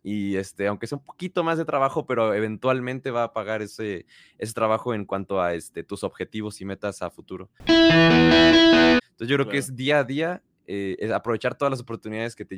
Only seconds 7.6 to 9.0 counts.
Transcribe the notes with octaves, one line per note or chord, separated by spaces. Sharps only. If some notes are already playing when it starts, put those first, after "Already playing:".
E4
E3
B3
E4
E4
B3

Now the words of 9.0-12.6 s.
Entonces yo creo que es día a día eh, aprovechar todas las oportunidades que te